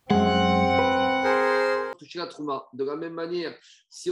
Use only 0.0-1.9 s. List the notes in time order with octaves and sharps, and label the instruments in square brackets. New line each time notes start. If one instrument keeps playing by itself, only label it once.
[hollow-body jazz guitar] F#2 G#3 [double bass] C4 [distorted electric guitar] F#5
[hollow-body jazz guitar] B4
[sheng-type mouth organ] G#4 A#4 C5